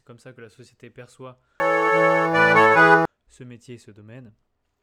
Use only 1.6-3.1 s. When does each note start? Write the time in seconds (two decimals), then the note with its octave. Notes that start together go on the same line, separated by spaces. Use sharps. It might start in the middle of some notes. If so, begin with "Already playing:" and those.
Already playing: E3 A4 C#5
1.92 E3
2.33 A2 B4 D5
2.54 A4 C#5
2.70 C#5
2.75 E3 G#4 B4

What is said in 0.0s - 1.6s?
comme ça que la société perçoit